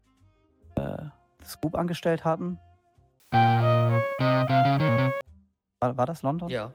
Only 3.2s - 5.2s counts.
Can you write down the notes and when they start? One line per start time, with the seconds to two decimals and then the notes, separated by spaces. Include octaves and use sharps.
3.33 A#2 G5
3.63 D#5
3.92 C#5
4.20 C3 D#5
4.50 C3 F5
4.65 C#3
4.80 D#3 C#5
4.88 A#2
4.98 C3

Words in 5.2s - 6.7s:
War, war das London? Ja.